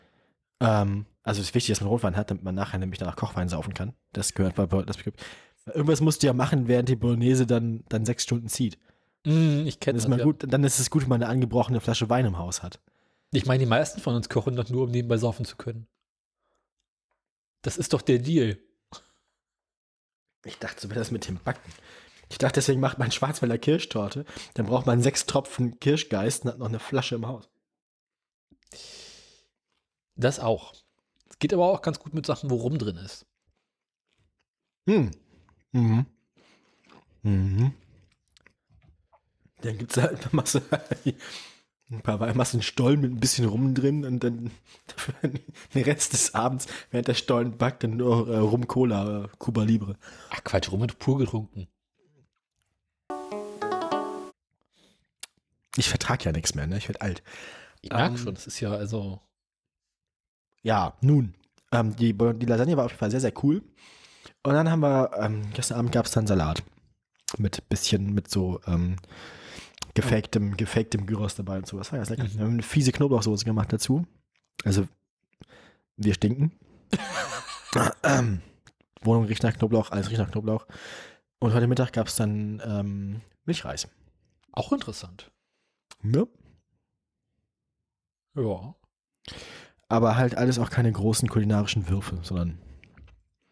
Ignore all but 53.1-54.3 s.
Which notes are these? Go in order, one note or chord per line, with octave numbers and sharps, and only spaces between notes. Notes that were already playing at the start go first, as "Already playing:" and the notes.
Already playing: D4 F#4
G#3
A2 G#4
F#4
E4
G#3 D4 F#4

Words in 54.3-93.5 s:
Ich vertrag ja nichts mehr, ne? Ich werd alt. Ich merke Ähm, schon, das ist ja also. Ja, nun. Ähm, die, die Lasagne war auf jeden Fall sehr, sehr cool. Und dann haben wir, ähm, gestern Abend gab's dann Salat. Mit bisschen, mit so ähm, gefaktem, gefaktem Gyros dabei und so. Das war ganz lecker. Mhm. Wir haben eine fiese Knoblauchsoße gemacht dazu. Also, wir stinken. ähm, Wohnung riecht nach Knoblauch, alles riecht nach Knoblauch. Und heute Mittag gab's dann ähm, Milchreis. Auch interessant. Ja. Ja. Aber halt alles auch keine großen kulinarischen Würfe, sondern